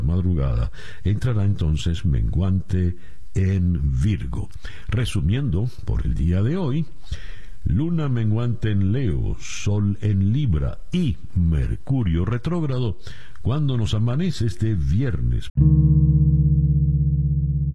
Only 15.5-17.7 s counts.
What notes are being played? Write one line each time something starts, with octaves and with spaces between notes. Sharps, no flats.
C#2 D#3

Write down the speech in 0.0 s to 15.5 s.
madrugada entrará entonces menguante en Virgo. Resumiendo, por el día de hoy, Luna menguante en Leo, Sol en Libra y Mercurio retrógrado cuando nos amanece este viernes